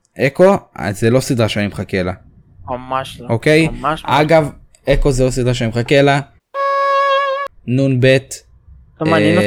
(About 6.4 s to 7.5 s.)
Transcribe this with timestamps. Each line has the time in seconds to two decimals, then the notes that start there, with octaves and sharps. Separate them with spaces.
6.56 C#5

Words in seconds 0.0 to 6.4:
אקו אז זה לא סדרה שאני מחכה לה ממש לא. אוקיי ממש אגב אקו זה לא סדרה שאני מחכה לה